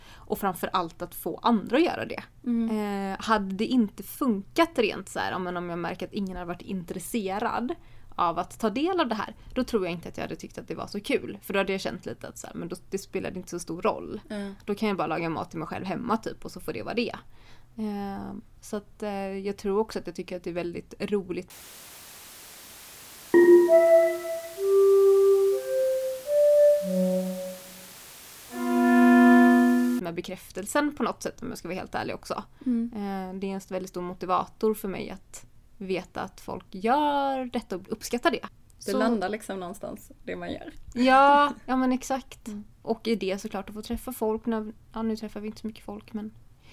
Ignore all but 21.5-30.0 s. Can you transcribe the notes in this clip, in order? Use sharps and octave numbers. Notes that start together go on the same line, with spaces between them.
F4
E5
G4
C5
D5
F#3
B3 F4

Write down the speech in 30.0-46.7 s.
med bekräftelsen på något sätt om jag ska vara helt ärlig också. Mm. Eh, det är en väldigt stor motivator för mig att veta att folk gör detta och uppskattar det. Det Så- landar liksom någonstans, det man gör. Ja, ja men exakt. Mm. Och i det såklart att få träffa folk. När, ja, nu träffar vi inte så mycket folk men